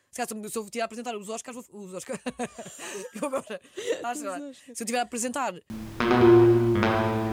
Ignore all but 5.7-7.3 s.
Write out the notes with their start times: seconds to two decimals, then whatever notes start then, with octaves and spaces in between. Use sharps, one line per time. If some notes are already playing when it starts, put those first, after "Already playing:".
Already playing: A2
6.00 A#2
6.11 B2
6.21 A#2
6.75 G#2
6.83 A2